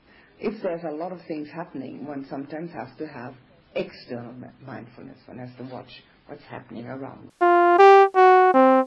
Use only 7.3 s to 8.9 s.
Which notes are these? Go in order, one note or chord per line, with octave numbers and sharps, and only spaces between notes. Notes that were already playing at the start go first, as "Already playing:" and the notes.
F4
G4
F#4
C4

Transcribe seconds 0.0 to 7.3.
If there's a lot of things happening, one sometimes has to have external mindfulness. One has to watch what's happening around